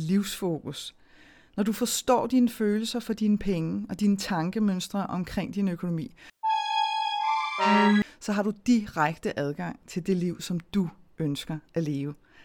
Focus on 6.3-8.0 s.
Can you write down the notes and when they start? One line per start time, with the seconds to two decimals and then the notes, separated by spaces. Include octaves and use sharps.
6.43 G#5 A5 G#6
7.17 C6 D6
7.59 G3 G#3 D#5 A#5 G#6 B6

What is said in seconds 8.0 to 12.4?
så har du direkte adgang til det liv, som du ønsker at leve.